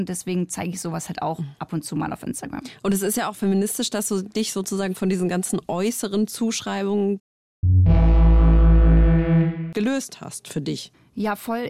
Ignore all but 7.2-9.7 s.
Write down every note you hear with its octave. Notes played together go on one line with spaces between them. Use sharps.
F#2
A1 E3